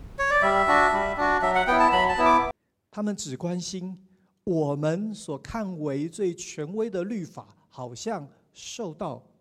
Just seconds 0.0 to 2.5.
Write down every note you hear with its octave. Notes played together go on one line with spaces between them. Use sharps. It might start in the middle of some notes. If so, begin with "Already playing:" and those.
C#5
D5
G3 E5
D4 F#4
G3
D4 F#4
F#3 E5
F#5
B3 E4 G5
A5
F#3 B5
A5
B3 E4
D6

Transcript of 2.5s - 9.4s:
他们只关心。我们所看为最权威的律法，好像受到